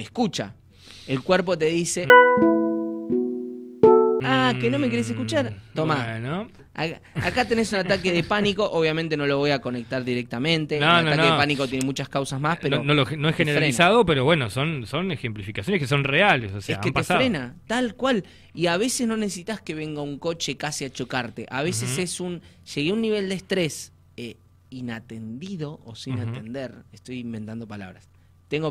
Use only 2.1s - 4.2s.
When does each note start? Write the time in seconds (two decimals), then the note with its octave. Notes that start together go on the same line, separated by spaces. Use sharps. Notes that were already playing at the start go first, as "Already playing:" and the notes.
Already playing: B4
2.37 A3 E4
3.10 B3 F#4
3.83 B3 A4
3.87 F#4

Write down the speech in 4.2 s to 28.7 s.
ah, que no me querés escuchar. Mm, Toma, Bueno, Acá, acá tenés un ataque de pánico, obviamente no lo voy a conectar directamente. No, el no, ataque no. de pánico tiene muchas causas más, pero no, lo- es frena. generalizado, pero bueno, son, son ejemplificaciones que son reales. O sea, es que han te frena, tal cual. Y a veces no necesitas que venga un coche casi a chocarte. A veces es un. Llegué a un nivel de estrés eh, inatendido o sin atender. Estoy inventando palabras. Tengo